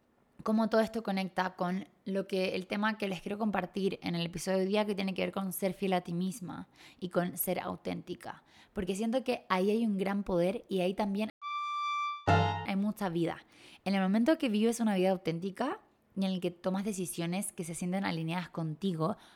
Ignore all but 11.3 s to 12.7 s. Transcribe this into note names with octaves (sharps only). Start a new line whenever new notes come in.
D6
G2 E3 G#3 A4 F5 A#5